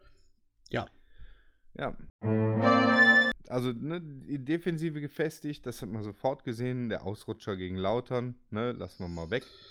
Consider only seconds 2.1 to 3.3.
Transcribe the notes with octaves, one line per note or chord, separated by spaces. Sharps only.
A2
A#3 C4 D5
A6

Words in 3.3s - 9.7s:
also ne, die Defensive gefestigt, das hat man sofort gesehen. Der Ausrutscher gegen Lautern, ne, lassen wir mal weg.